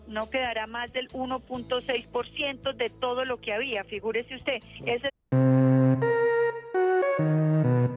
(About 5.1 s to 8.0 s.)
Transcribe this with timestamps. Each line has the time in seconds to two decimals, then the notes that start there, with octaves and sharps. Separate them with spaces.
5.32 C3
6.02 A#4
6.74 F#4
7.02 C#5
7.19 D#3
7.64 B2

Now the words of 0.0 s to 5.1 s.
No quedará más del 1.6% de todo lo que había, figúrese usted. Ese